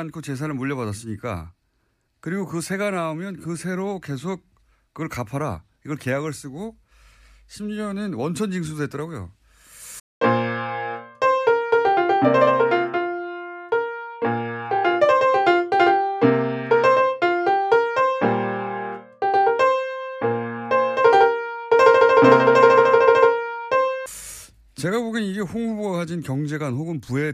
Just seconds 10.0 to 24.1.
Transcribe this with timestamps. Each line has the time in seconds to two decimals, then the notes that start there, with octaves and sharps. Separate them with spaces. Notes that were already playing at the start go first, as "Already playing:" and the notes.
10.21 A#2 A#3 C5
11.22 C5
11.47 A#4
11.72 A#4
11.85 G4
11.97 F4
12.09 G4
12.22 C3 A#3 D5
12.34 C5
12.41 D5
12.47 C5
12.60 A#4
12.71 F4
12.94 F4
13.72 A#4
14.22 A#2 A#3
14.71 G4
14.84 F4
15.01 D5
15.09 C5
15.21 C5
15.34 G4
15.46 F4
15.72 G4
15.80 F4
15.86 G4
16.22 C3 A#3
16.71 A#4
16.84 C5
16.97 C5
17.22 F4
17.46 G4
17.72 A#4
17.96 C5
18.21 A#2 G3 A#3
19.22 G4
19.34 G4
19.46 A#4
19.59 C5
20.21 A#2 A#3
20.71 C5
20.97 C5
21.04 A#4
21.13 G4
21.20 A#4
21.71 A#4
21.79 C5
21.86 A#4
21.94 C5
22.01 A#4
22.09 C5
22.17 A#4
22.22 C3 A#3 C5
22.32 A#4
22.40 C5
22.47 A#4
22.55 C5
22.63 A#4
22.70 C5
22.78 A#4
22.85 C5
22.93 A#4
23.00 C5
23.08 A#4
23.15 C5
23.22 A#4
23.72 C5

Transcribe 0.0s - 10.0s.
않고 재산을 물려받았으니까 그리고 그 세가 나오면 그 세로 계속 그걸 갚아라. 이걸 계약을 쓰고 심지어는 원천 징수됐더라고요.